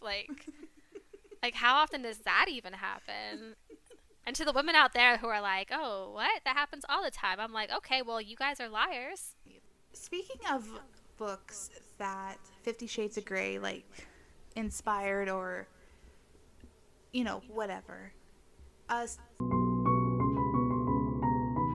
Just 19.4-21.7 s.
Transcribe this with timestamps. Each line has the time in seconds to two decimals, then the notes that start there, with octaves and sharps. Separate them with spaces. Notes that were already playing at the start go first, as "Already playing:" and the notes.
Already playing: B1 B2 C6
19.51 B1 C6
19.86 B2 C#6
20.19 C#2 C6
20.37 B5
20.53 B2 C#6
20.70 C6
20.87 C#2 B5
21.22 B2 A#5
21.55 D#3 B5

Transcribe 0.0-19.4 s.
Like, like how often does that even happen? And to the women out there who are like, oh, what? That happens all the time. I'm like, okay, well, you guys are liars. Speaking of books that Fifty Shades of Grey like inspired or you know whatever. Uh,